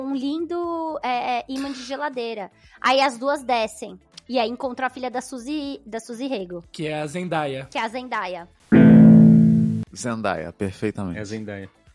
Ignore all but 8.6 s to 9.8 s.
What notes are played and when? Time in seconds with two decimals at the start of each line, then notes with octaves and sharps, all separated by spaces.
8.72 A2 C3 E3 A3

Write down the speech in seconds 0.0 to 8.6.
um lindo é, é, imã de geladeira. Aí as duas descem. E aí encontrou a filha da Suzy, da Suzy Rego, Que é a Zendaya. que é a Zendaya.